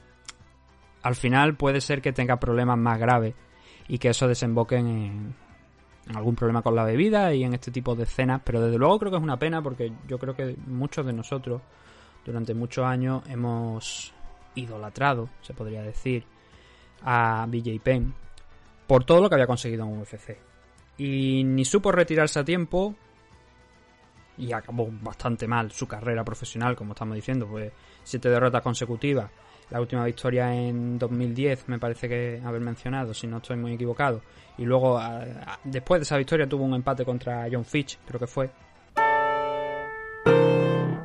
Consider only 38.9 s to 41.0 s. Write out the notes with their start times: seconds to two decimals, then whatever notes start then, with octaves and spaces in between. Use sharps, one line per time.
38.97 C#3 A4 D5
40.26 C3 E3 D4 A#4 C5